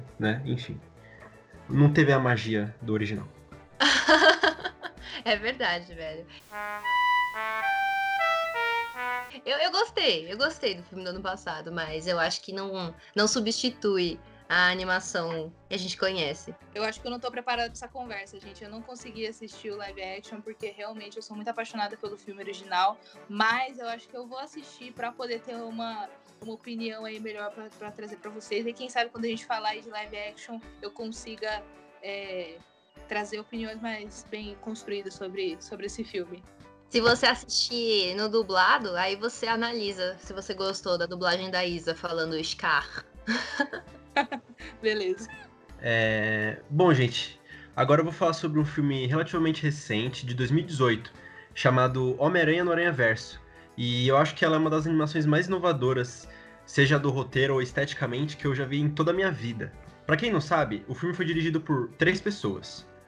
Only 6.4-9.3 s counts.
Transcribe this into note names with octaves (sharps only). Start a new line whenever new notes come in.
G#3
B5
A3
G5
E5
A#4
B3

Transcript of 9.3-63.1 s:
Eu, eu gostei, eu gostei do filme do ano passado, mas eu acho que não, não substitui a animação que a gente conhece. Eu acho que eu não tô preparada pra essa conversa, gente. Eu não consegui assistir o live action porque realmente eu sou muito apaixonada pelo filme original, mas eu acho que eu vou assistir para poder ter uma, uma opinião aí melhor para trazer para vocês. E quem sabe quando a gente falar de live action, eu consiga é, trazer opiniões mais bem construídas sobre, sobre esse filme. Se você assistir no dublado, aí você analisa se você gostou da dublagem da Isa falando Scar. Beleza. É... Bom, gente, agora eu vou falar sobre um filme relativamente recente, de 2018, chamado Homem-Aranha no Aranha Verso. E eu acho que ela é uma das animações mais inovadoras, seja do roteiro ou esteticamente, que eu já vi em toda a minha vida. Para quem não sabe, o filme foi dirigido por três pessoas: